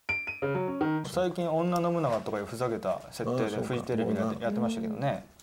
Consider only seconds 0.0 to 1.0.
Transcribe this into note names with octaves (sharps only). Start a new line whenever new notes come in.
D7
D#7
C#3
F#3
C#4
D#3